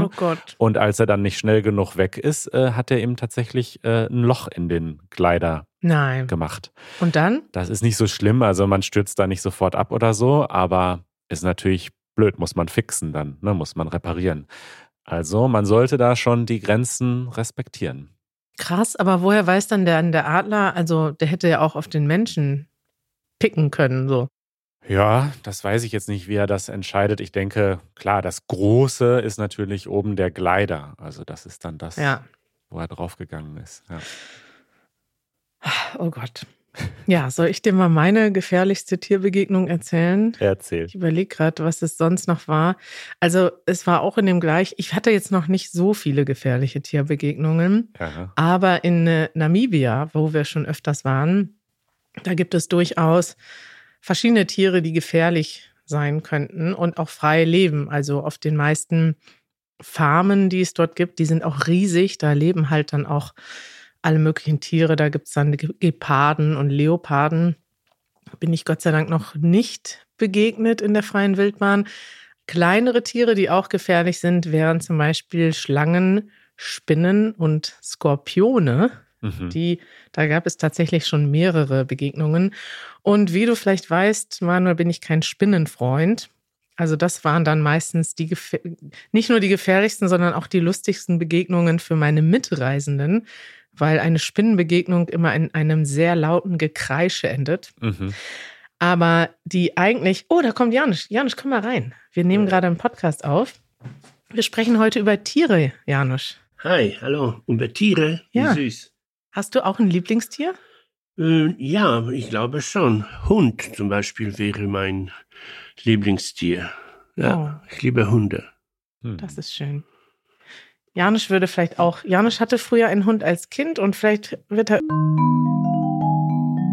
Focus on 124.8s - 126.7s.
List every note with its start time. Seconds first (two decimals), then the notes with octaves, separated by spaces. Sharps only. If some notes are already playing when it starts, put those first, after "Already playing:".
Already playing: D#4
124.90 D#3 C6
125.18 B3 B5
125.46 G3 F5
125.64 F5
125.74 D#4
125.83 G5
126.01 D#3 G#5
126.29 B3
126.57 F#3